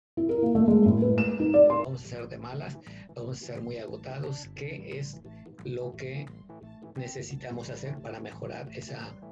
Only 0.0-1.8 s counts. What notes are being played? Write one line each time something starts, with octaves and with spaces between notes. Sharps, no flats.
E4
A#4
A#3
A3
G#3
A2
B4
E7
D#4
D5
C6